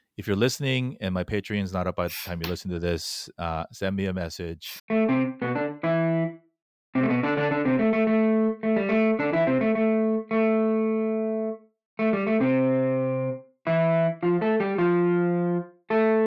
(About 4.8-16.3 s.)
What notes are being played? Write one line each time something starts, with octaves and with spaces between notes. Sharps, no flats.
A3
C3 C4
B2 B3
D3 D4
E3 E4
C3 C4
A3
B2 B3
D3 D4
D3 D4
D3 D4
C3 C4
A3
A3
A3
A3
G3
A3
D3 D4
E3 E4
C3 C4
A3
A3
A3
A3
G3
A3
C3 C4
E3 E4
F3 F4
A3 A4
G3 G4
F3 F4
A3 A4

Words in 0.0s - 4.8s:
if you're listening and my Patreon's not up by the time you listen to this, uh, send me a message.